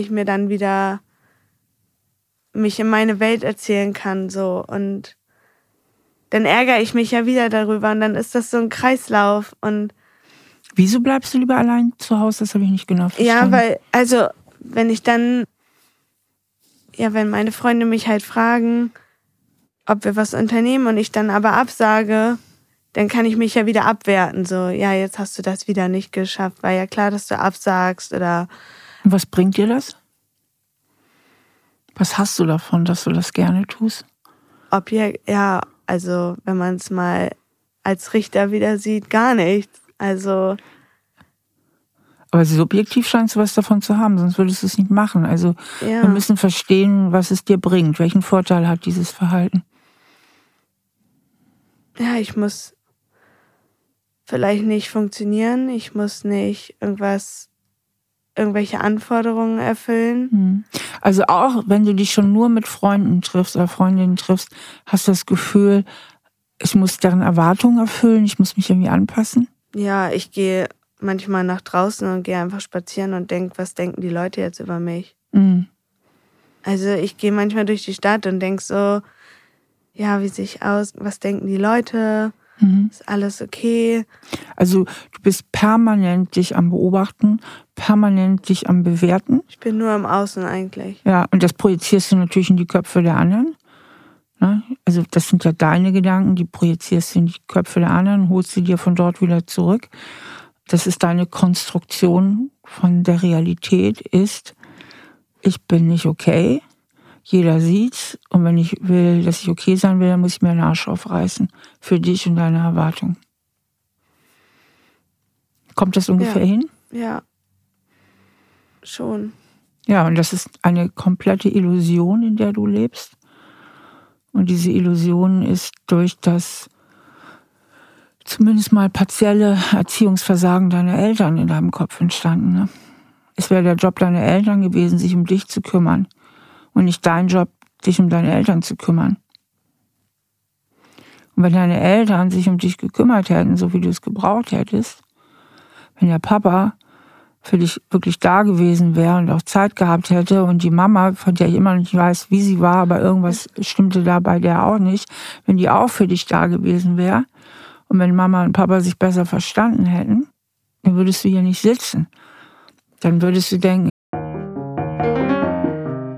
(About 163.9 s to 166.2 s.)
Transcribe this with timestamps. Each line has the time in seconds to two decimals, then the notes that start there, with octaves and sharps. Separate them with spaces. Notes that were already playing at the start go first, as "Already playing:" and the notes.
164.13 D#2
164.34 G3
164.56 C#3
164.78 D#2
165.00 D#2 A#3
165.15 G3 C4
165.29 C#4
165.42 F2 D#4
165.64 D#3
165.85 C3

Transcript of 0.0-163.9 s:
ich mir dann wieder mich in meine Welt erzählen kann so und dann ärgere ich mich ja wieder darüber und dann ist das so ein Kreislauf und Wieso bleibst du lieber allein zu Hause? Das habe ich nicht genau verstanden. Ja, weil, also, wenn ich dann, ja, wenn meine Freunde mich halt fragen, ob wir was unternehmen und ich dann aber absage, dann kann ich mich ja wieder abwerten. So, ja, jetzt hast du das wieder nicht geschafft. War ja klar, dass du absagst oder. Was bringt dir das? Was hast du davon, dass du das gerne tust? Objekt, ja, also wenn man es mal als Richter wieder sieht, gar nichts. Also. Aber subjektiv scheinst du was davon zu haben, sonst würdest du es nicht machen. Also ja. wir müssen verstehen, was es dir bringt. Welchen Vorteil hat dieses Verhalten? Ja, ich muss vielleicht nicht funktionieren. Ich muss nicht irgendwas, irgendwelche Anforderungen erfüllen. Hm. Also auch wenn du dich schon nur mit Freunden triffst oder Freundinnen triffst, hast du das Gefühl, ich muss deren Erwartungen erfüllen, ich muss mich irgendwie anpassen? Ja, ich gehe manchmal nach draußen und gehe einfach spazieren und denke, was denken die Leute jetzt über mich? Mhm. Also ich gehe manchmal durch die Stadt und denke so, ja, wie sehe ich aus? Was denken die Leute? Mhm. Ist alles okay? Also du bist permanent dich am Beobachten, permanent dich am Bewerten. Ich bin nur im Außen eigentlich. Ja, und das projizierst du natürlich in die Köpfe der anderen. Ne? Also das sind ja deine Gedanken, die projizierst du in die Köpfe der anderen, holst sie dir von dort wieder zurück. Das ist deine Konstruktion von der Realität, ist, ich bin nicht okay, jeder sieht's und wenn ich will, dass ich okay sein will, dann muss ich mir einen Arsch aufreißen für dich und deine Erwartung. Kommt das ungefähr ja. hin? Ja, schon. Ja, und das ist eine komplette Illusion, in der du lebst. Und diese Illusion ist durch das zumindest mal partielle Erziehungsversagen deiner Eltern in deinem Kopf entstanden. Ne? Es wäre der Job deiner Eltern gewesen, sich um dich zu kümmern und nicht dein Job, dich um deine Eltern zu kümmern. Und wenn deine Eltern sich um dich gekümmert hätten, so wie du es gebraucht hättest, wenn der Papa für dich wirklich da gewesen wäre und auch Zeit gehabt hätte und die Mama, von der ich immer nicht weiß, wie sie war, aber irgendwas stimmte da bei der auch nicht, wenn die auch für dich da gewesen wäre und wenn Mama und Papa sich besser verstanden hätten, dann würdest du hier nicht sitzen. Dann würdest du denken,